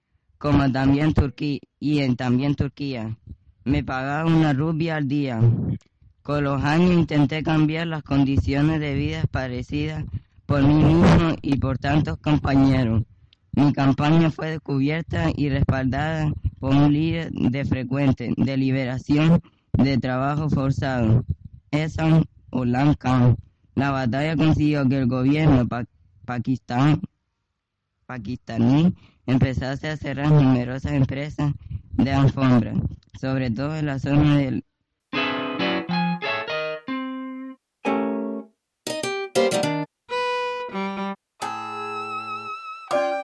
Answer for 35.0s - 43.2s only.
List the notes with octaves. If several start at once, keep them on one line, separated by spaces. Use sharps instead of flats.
C4 D4 G#4 B4 E5
F#3 C#4 E4 F#4 B4 D5
F3 G5 G#5
G#4 A4 C#5 E5
A#4 D#5
C4
A3 C#4 G4 A#4 G#5
D#4 D#5
G4
G3 A#3 B3 C#4 C5 F5
F3 G3 A3 B3 C4 D#4
D#3 D4
B4
G3
A2 G#4 E6
C#4 F4 D5 G5 D6